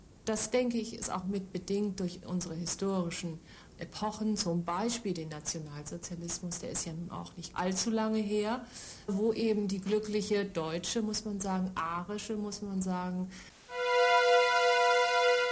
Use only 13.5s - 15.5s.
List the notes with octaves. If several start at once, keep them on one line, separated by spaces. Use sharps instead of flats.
B4 F5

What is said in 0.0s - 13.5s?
das, denke ich, ist auch mit bedingt durch unsere historischen Epochen, zum Beispiel den Nationalsozialismus, der ist ja nun auch nicht allzu lange her, wo eben die glückliche deutsche, muss man sagen, arische, muss man sagen,